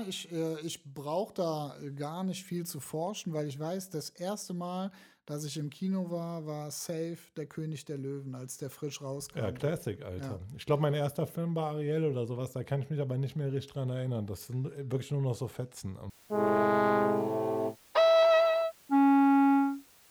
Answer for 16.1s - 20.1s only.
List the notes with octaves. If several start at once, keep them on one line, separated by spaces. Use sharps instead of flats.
A2 C3 G#3 A3
E5
C#4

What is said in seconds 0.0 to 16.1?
Ja, ich, äh, ich brauche da gar nicht viel zu forschen, weil ich weiß, das erste Mal, dass ich im Kino war, war Safe, der König der Löwen, als der frisch rauskam. Ja, Classic, Alter. Ja. Ich glaube, mein erster Film war Ariel oder sowas, da kann ich mich aber nicht mehr richtig dran erinnern. Das sind wirklich nur noch so Fetzen.